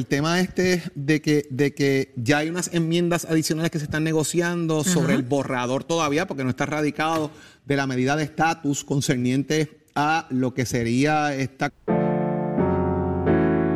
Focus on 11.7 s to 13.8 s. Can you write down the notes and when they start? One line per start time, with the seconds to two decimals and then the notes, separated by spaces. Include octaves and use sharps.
11.88 D3 F3 A3
12.57 F2 C#3 F#3
13.26 E3 A3 C#4 F#4